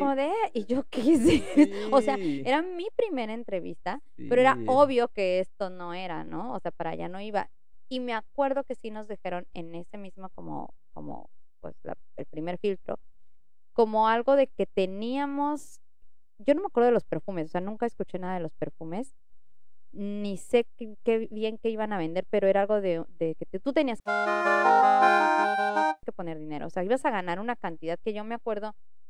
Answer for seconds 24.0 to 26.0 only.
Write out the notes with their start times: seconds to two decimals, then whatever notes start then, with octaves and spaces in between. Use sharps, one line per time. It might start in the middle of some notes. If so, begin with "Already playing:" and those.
24.07 G#3 F5
24.26 F4 D#5
24.45 G#3 D5
24.64 C4 A#4
24.82 G#3 G#4
25.01 F4 G5
25.20 D#4
25.38 G#3
25.58 G#3
25.75 D#4 G5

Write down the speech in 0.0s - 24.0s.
como de, "Eh", y yo, ¿qué es esto? O sea, Sí. era mi primera entrevista, pero era Sí. obvio que esto no era, ¿no? O sea, para allá no iba. Y me acuerdo que sí nos dijeron en ese mismo como, como, pues, la- el primer filtro, como algo de que teníamos, yo no me acuerdo de los perfumes, o sea, nunca escuché nada de los perfumes, ni sé qué, bien que iban a vender, pero era algo de, que tú tenías